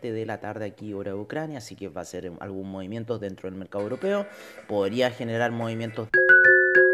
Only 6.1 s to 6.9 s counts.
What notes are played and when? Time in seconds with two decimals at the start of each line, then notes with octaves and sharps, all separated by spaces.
6.14 F#4 C5 G#6
6.29 F#6
6.45 F#4 C5 A6
6.75 F#4 C5 G#6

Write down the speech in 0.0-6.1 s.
de la tarde aquí hora de Ucrania, así que va a ser algún movimiento dentro del mercado europeo. Podría generar movimientos